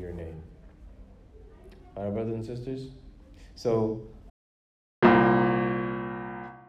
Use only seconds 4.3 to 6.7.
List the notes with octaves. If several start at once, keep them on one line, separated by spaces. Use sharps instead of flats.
C2 A#2